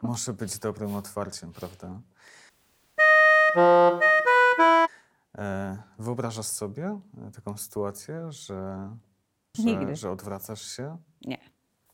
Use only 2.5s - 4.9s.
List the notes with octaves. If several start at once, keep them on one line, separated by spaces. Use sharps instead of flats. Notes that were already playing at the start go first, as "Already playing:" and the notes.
D#5
F3
D#5
B4
E4